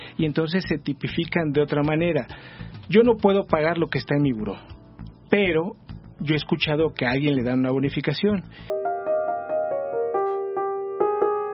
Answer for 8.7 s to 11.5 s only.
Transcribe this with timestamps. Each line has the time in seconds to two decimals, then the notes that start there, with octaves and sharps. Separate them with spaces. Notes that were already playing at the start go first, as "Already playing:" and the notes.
Already playing: G4 D#5
8.85 F5
9.06 D#5
9.28 F5
9.49 D#5
9.71 C#5
9.93 A#4
10.14 G4
10.57 G4
11.00 G#4
11.22 G#4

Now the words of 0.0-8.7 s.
y entonces se tipifican de otra manera. Yo no puedo pagar lo que está en mi buro, pero yo he escuchado que a alguien le dan una bonificación